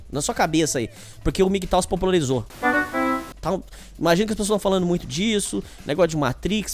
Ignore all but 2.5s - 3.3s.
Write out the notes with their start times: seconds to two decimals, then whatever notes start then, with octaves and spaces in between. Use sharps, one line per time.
2.63 B3 D4
2.73 D4 F#4
2.94 C4 E4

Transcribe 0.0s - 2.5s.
Na sua cabeça aí. Porque o MGTOW se popularizou.